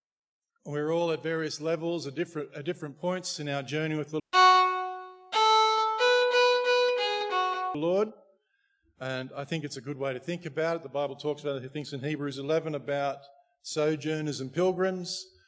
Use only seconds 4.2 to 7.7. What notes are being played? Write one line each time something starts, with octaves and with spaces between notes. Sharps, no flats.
F#4
A4
B4
B4
B4
G#4
F#4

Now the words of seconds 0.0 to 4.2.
We're all at various levels, at different, at different points in our journey with the